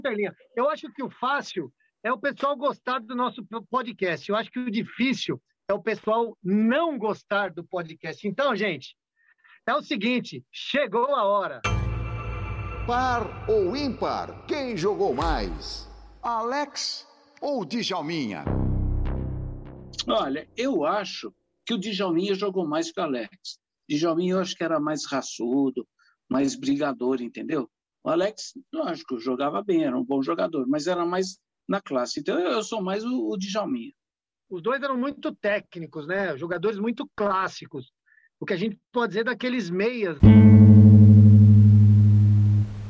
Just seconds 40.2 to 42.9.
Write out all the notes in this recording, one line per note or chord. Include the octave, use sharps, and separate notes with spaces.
G#2 A3